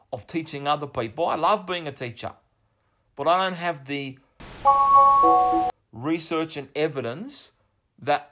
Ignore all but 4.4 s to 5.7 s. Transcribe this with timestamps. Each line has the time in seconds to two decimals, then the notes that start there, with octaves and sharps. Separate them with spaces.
4.65 C#5 G#5 C#6
4.94 C#5 G#5 C#6
5.23 E4 B4 F#5
5.52 E4 B4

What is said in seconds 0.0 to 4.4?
of teaching other people. I love being a teacher, but I don't have the